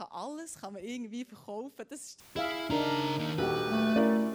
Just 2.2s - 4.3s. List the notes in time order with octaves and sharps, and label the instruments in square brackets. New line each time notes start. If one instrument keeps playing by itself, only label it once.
[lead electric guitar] E4 [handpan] G#4 E5 F5
[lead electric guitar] C#3 A#5 [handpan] D4 D#4 A#4
[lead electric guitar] D#3 A#3
[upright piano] D#1 [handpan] F#4 G4 [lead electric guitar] B4
[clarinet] A3
[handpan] C#4 [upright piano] E4 A#4 D5